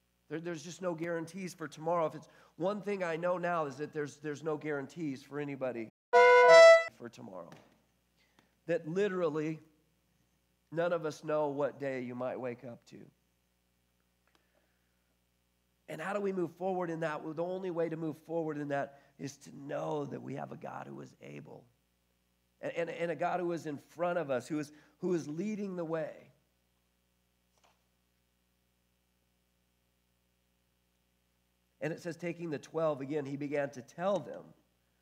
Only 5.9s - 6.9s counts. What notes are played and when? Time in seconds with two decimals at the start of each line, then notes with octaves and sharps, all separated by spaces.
6.14 B4 F5
6.47 E5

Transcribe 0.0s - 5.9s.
There, there's just no guarantees for tomorrow. If it's one thing I know now is that there's, there's no guarantees for anybody